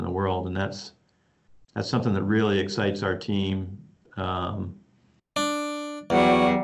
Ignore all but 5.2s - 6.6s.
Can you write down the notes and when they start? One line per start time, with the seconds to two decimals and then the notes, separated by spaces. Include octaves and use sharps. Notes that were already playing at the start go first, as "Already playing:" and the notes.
5.36 D4
6.10 E2 F#3 G3 F#5